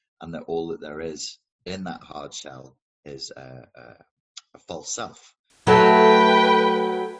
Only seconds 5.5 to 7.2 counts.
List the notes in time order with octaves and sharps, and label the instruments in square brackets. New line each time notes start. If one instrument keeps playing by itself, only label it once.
[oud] F#3 A3 [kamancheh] B4 G5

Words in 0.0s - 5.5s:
and that all that there is in that hard shell is a, a, a false self,